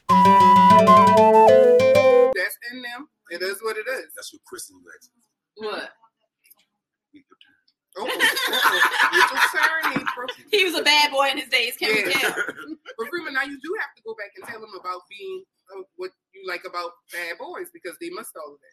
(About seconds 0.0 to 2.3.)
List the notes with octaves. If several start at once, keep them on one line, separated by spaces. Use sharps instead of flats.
F#3 B5 C6
G3
F#3
F#3
A3
G3
F#3 C6
G3
B5
A3
A3 A5
A5
B3 C5
B4
C4 C5
C4 D5
C5
B4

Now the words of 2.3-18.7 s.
That's in them. It is what it is. That's what Kristen likes. What? Oh, oh. Little serenade, bro. He was a bad boy in his days. Can we Yeah. tell? But Freema, now you do have to go back and tell him about being uh, what you like about bad boys because they must all of that.